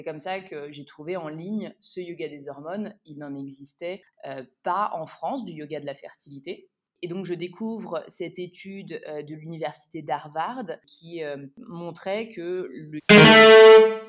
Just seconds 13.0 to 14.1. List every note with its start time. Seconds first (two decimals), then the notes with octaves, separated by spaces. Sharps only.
13.11 G#3
13.18 D#3
13.24 A3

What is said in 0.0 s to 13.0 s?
comme ça que j'ai trouvé en ligne ce yoga des hormones. Il n'en existait pas en France du yoga de la fertilité. Et donc, je découvre cette étude de l'université d'Harvard qui montrait que le